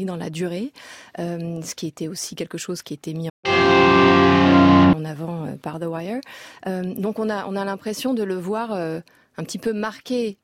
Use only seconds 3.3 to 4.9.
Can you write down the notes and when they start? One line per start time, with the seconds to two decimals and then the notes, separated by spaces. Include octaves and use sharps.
3.46 C2 F#2 F3 G4 C5
4.41 D#3 C#4 F4